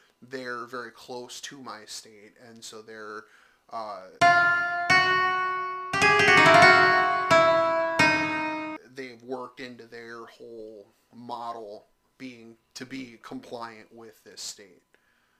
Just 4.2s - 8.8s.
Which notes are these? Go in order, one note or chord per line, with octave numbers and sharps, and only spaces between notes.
F4
F#4
G4
G#4
G4
F#4
D#4
E4
F4
F#4
E4
D#4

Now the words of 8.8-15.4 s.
they've worked into their whole model being to be compliant with this state.